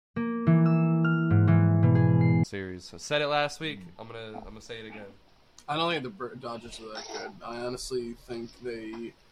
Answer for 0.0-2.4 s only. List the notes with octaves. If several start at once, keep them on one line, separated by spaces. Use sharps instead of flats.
A#3
E3
E6
F6
G#2
E3
B2
G#4
C7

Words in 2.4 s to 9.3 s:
Series. So said it last week. Hmm. I'm gonna I'm gonna say it again. I don't think the Dodgers are that good. I honestly think they